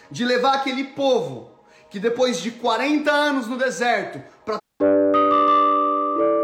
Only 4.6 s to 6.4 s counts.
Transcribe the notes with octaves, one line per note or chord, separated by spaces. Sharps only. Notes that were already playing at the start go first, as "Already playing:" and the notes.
D4 G4 B4 D5
D#6
D6
D6
E4 A4 D5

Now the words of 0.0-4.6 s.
de levar aquele povo que depois de 40 anos no deserto para a